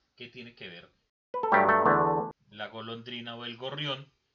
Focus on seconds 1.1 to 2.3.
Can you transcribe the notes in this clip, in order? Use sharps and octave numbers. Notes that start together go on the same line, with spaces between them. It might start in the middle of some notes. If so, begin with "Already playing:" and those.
B4
A4
G2 F#3 G3 A3 G4
A3 A4
E2 D3 A3